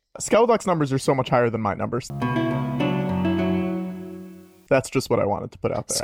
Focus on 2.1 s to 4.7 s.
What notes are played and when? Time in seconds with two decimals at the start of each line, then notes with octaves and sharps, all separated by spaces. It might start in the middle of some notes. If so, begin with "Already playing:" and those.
Already playing: C#2
2.22 B2
2.36 E4
2.51 C#2
2.80 F#3 D4
3.09 F#2
3.25 E4
3.39 F#3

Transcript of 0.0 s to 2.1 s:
Skeleduck's numbers are so much higher than my numbers.